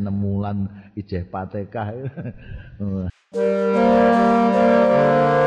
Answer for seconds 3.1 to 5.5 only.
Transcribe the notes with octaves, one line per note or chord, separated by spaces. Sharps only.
G3 A#4
A#3 C5 D5
G3 A#4
A#3 C5
D3